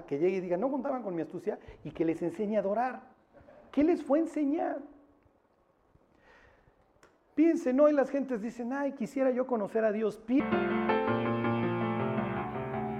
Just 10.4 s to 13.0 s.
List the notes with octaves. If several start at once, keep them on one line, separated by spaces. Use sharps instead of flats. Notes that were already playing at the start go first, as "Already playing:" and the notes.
Already playing: C2 A3 C5
C2 F4
A3
C4 A4
A#2
A#2
A#2
F3
A3
C3
C2
D2
C3
D2